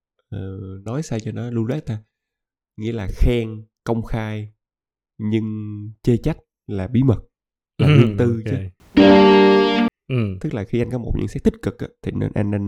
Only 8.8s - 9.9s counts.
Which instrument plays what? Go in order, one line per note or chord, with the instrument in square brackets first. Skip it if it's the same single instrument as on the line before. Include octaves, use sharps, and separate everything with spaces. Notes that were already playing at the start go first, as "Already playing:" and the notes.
[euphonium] G3 [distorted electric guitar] A#3 A#4 [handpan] D4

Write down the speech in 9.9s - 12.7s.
ừ. tức là khi anh có một nhận xét tích cực á, thì nên anh nên